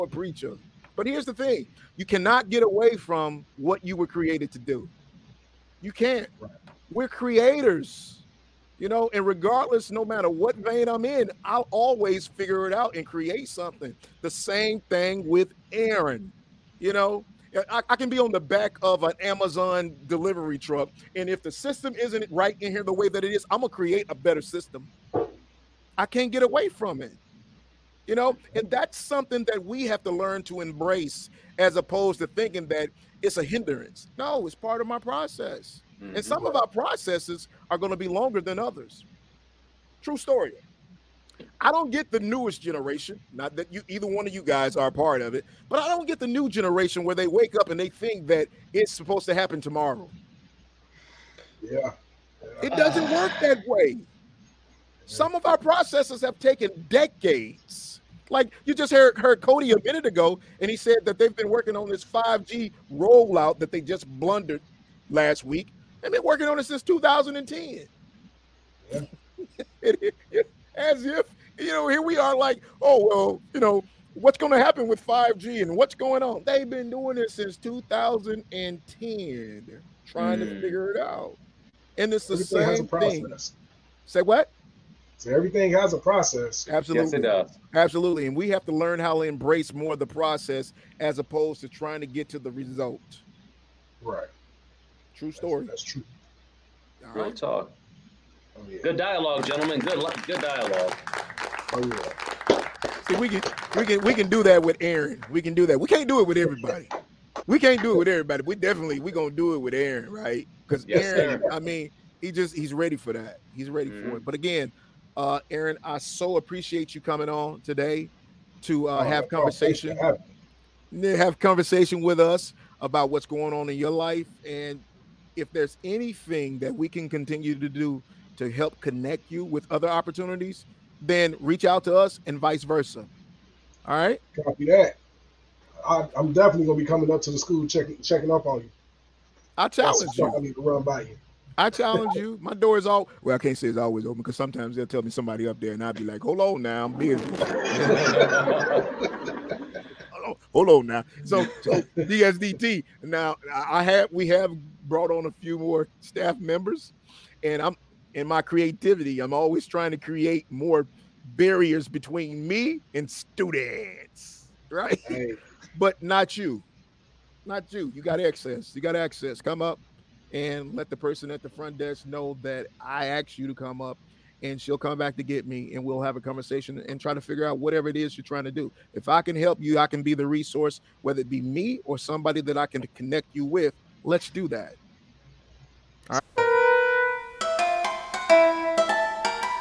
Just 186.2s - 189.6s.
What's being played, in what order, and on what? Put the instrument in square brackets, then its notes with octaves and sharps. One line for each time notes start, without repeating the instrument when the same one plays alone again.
[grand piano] A#4 [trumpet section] B4
[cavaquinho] E5
F4
C6
F#5
E4
E5
A5
A#4
B5